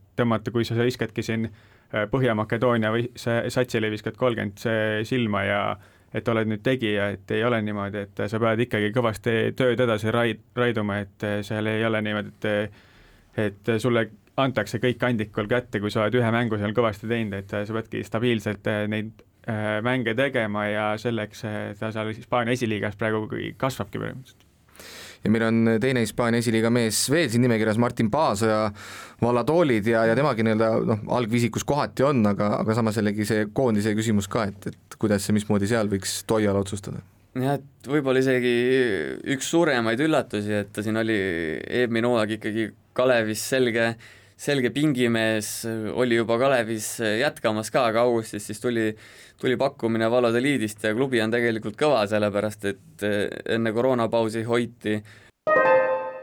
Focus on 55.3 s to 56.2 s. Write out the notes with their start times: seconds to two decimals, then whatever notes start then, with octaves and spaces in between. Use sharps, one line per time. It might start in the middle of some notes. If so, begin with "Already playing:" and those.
55.47 D#5
55.56 C5
55.65 A5